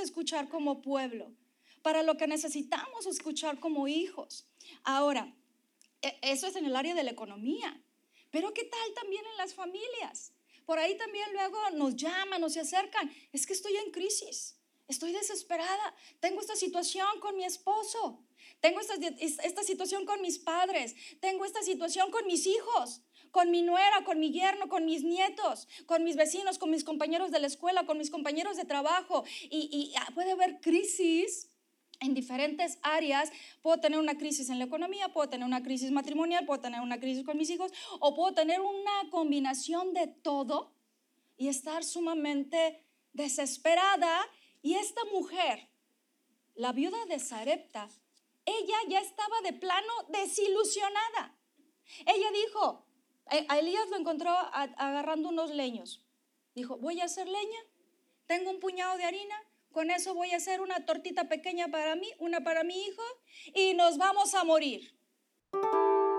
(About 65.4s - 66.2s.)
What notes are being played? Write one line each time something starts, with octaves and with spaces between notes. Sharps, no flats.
G4
A4
E4 G4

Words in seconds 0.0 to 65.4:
escuchar como pueblo, para lo que necesitamos escuchar como hijos. Ahora, e, eso es en el área de la economía, pero ¿qué tal también en las familias? Por ahí también luego nos llaman, nos se acercan, es que estoy en crisis. Estoy desesperada. Tengo esta situación con mi esposo. Tengo esta, esta, situación con mis padres. Tengo esta situación con mis hijos, con mi nuera, con mi yerno, con mis nietos, con mis vecinos, con mis compañeros de la escuela, con mis compañeros de trabajo. Y, y ah, puede haber crisis en diferentes áreas. Puedo tener una crisis en la economía, puedo tener una crisis matrimonial, puedo tener una crisis con mis hijos o puedo tener una combinación de todo y estar sumamente desesperada y esta mujer, la viuda de Sarepta, ella ya estaba de plano desilusionada. Ella dijo, a Elías lo encontró agarrando unos leños. Dijo, voy a hacer leña, tengo un puñado de harina, con eso voy a hacer una tortita pequeña para mí, una para mi hijo, y nos vamos a morir.